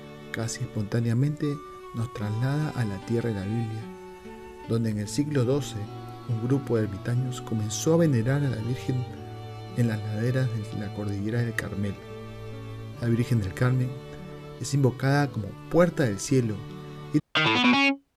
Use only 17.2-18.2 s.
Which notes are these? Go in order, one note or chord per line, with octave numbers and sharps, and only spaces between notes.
D#3
A2
B3
B2
C#4